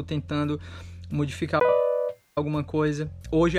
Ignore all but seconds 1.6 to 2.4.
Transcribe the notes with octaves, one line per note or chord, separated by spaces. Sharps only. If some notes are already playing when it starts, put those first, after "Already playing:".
B4 D5 D#5